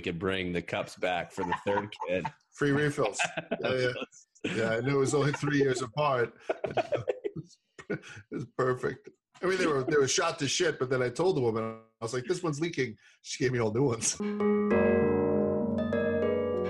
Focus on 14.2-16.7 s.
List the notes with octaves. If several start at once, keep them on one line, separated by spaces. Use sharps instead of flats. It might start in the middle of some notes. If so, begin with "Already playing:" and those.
Already playing: G#3
G#3 G#4
F#1 F#4 A#4
D3
G#3
F#1
D#5
F#1 A#4 D5
F#1 G#4 B4
F#3